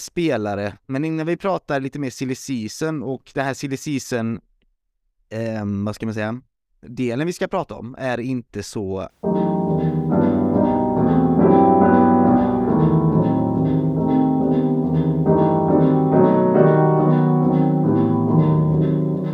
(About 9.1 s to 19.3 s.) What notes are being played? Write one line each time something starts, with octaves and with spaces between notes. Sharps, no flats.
F#2 E3 A3 D#4 G4
E2 D#3 G3 B3
G2 F#3 B3 E4
C2 B2 G3 D#4 G4
E2 B2 A3 C4
G2 F#3 C4 E4 G4
G2 F#3 B3 E4 G4
C2 B2 G3
E2 D#3 A3 E4
A2 F#3 C4 D#4
E2 C3 D#3
C3 D#3 A3 C4 D#4
C3 D#3 G3 B3
E2 C3 D#3
G2 E3 A3 D#4 G4
D#3 G3 C4 F#4
B2 F#3 A3 D#4
D#3 G3 D#4 F#4
D#3 F#3 B3 F#4
D#3 F#3 C4
A2 E3 B3 E4 G4
D#2 D#3 F#3 A3 D#4
C3 D#3 F#3
D#3 F#3